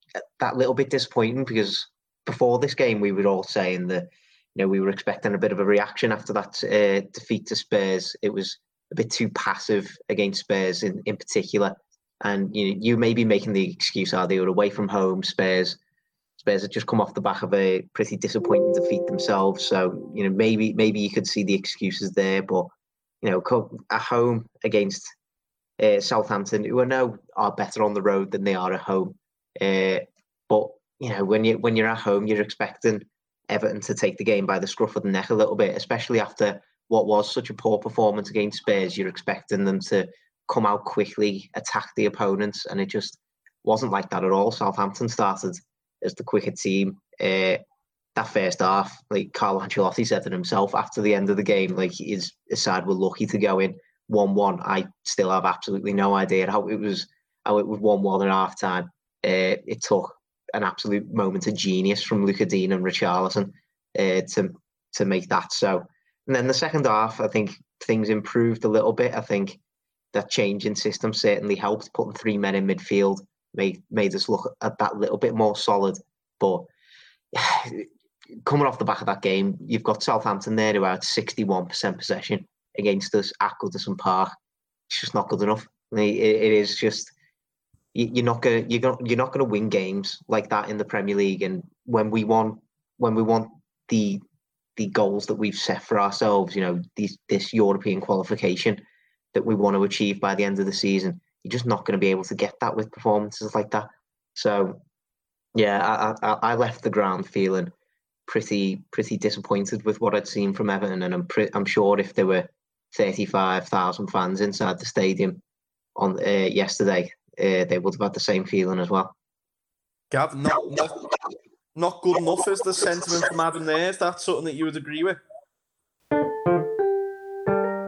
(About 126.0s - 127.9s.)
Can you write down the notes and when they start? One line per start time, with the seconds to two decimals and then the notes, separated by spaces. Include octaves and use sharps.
126.11 D4 A4
126.46 F3
126.79 G4
127.47 G3 A4
127.64 A#4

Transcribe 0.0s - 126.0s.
that little bit disappointing because before this game we were all saying that you know we were expecting a bit of a reaction after that uh, defeat to Spurs. It was a bit too passive against Spurs in, in particular, and you know, you may be making the excuse, "Are they were away from home?" Spurs. Spurs had just come off the back of a pretty disappointing defeat themselves, so you know maybe maybe you could see the excuses there, but you know at home against uh, Southampton, who I know are better on the road than they are at home, uh, but you know when you when you're at home, you're expecting Everton to take the game by the scruff of the neck a little bit, especially after what was such a poor performance against Spurs. You're expecting them to come out quickly, attack the opponents, and it just wasn't like that at all. Southampton started as the quicker team. Uh, that first half, like Carlo Ancelotti said it himself after the end of the game, like his, his side were lucky to go in one-one. I still have absolutely no idea how it was how it was one-one at half time. Uh, it took an absolute moment of genius from Lucas Digne and Richarlison uh, to to make that so. And then the second half, I think things improved a little bit. I think that change in system certainly helped. Putting three men in midfield made made us look at that little bit more solid. But coming off the back of that game, you've got Southampton there who one percent possession against us at Goodison Park. It's just not good enough. It, it is just you- you're not gonna you're gonna you're not gonna win games like that in the Premier League. And when we want when we want the the goals that we've set for ourselves, you know, these this European qualification that we want to achieve by the end of the season, you're just not going to be able to get that with performances like that. So, yeah, I, I, I left the ground feeling pretty pretty disappointed with what I'd seen from Everton, and I'm pre- I'm sure if there were thirty five thousand fans inside the stadium on uh, yesterday, uh, they would have had the same feeling as well. Gav, not not, not good enough is the sentiment from Adam there. Is that something that you would agree with?